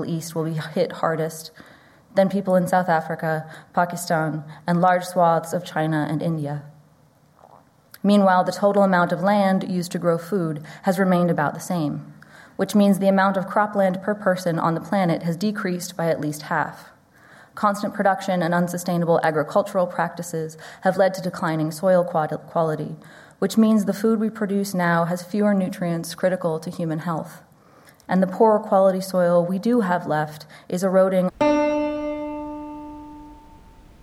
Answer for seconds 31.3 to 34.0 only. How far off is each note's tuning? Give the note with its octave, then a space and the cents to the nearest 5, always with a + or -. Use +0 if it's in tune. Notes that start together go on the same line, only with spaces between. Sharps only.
D4 +25